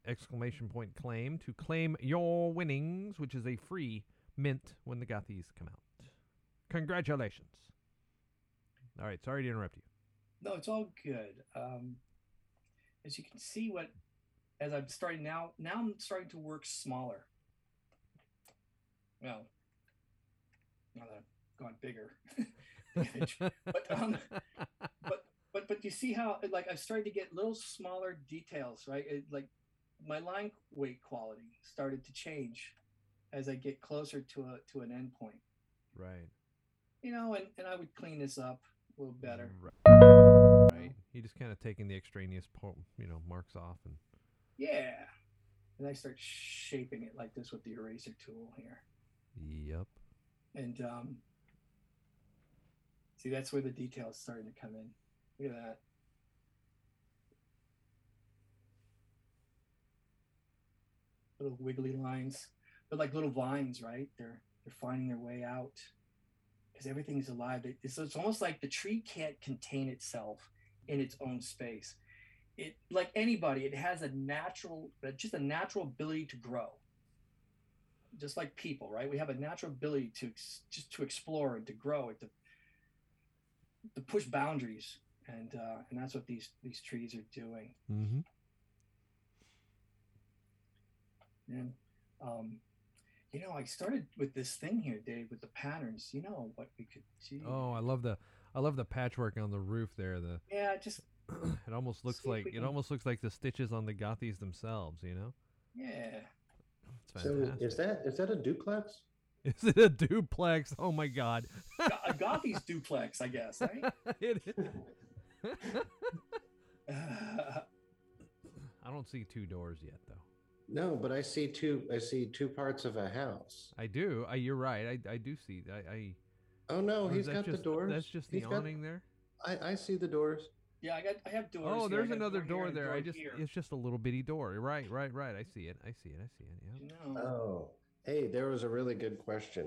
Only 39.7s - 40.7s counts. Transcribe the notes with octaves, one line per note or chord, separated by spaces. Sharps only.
G#1 G#2 F3 A#3 D#5
B4